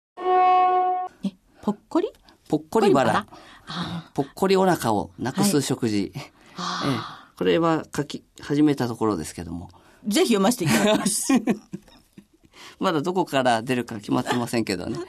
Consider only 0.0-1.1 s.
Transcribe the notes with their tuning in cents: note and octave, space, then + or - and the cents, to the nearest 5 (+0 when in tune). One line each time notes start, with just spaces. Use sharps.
F#4 -15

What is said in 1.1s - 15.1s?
え、ぽっこり？ぽっこり腹。ぽっこりお腹をなくす食事。はい、えこれは書き始めたところですけども。ぜひ読ませていただきます。まだどこから出るか決まってませんけどね。